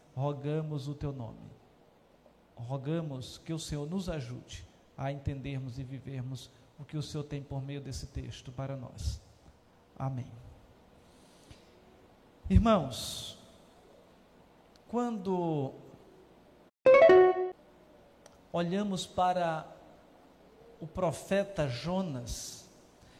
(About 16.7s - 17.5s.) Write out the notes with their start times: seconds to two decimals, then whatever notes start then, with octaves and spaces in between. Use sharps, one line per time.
16.86 C5
16.94 C#5
17.02 E5
17.09 F#4